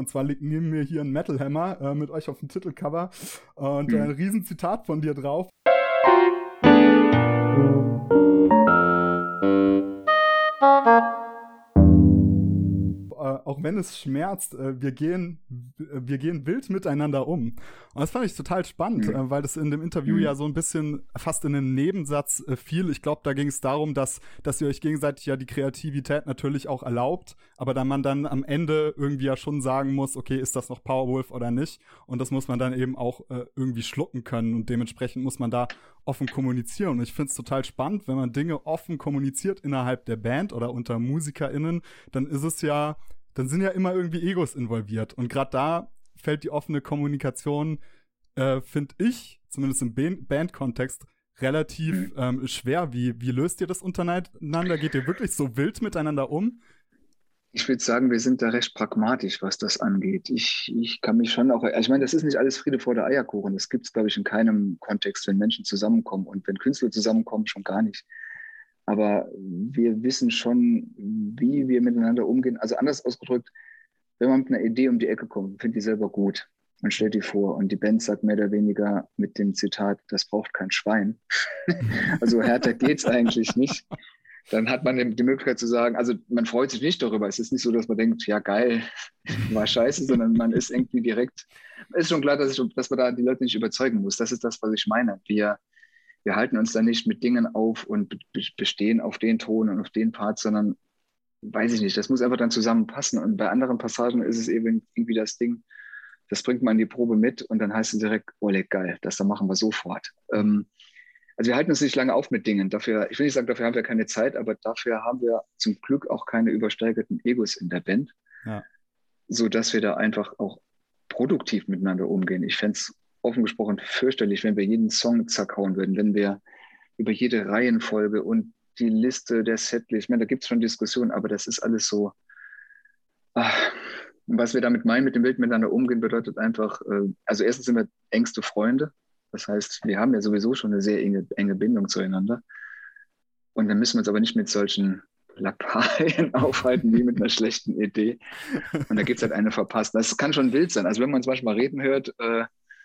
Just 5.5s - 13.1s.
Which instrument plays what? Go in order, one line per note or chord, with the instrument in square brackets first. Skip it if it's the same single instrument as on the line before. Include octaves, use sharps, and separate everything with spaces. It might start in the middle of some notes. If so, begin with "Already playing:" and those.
[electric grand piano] C5 C#5 E5 F5
F4 F#4 G5 A#5 C6
[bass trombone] A3 [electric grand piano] B3 D4 [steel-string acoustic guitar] G#4 B4
[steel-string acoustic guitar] A#2
[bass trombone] C#3
[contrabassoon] F#2 [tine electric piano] D4 A#4
[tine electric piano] A3 C#5 A#5
[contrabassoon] F2 [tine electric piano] E6 F6
[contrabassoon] G2
[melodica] D#5
C#4
A#3
[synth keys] E2 G2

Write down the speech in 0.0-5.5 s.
Und zwar liegt neben mir hier ein Metal Hammer äh, mit euch auf dem Titelcover und mhm. ein Riesenzitat von dir drauf.